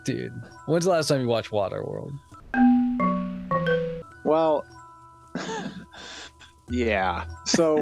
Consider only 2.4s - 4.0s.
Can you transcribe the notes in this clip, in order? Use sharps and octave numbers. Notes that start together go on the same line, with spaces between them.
B3
F#3
E3
B4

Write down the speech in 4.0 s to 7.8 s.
Well, yeah. So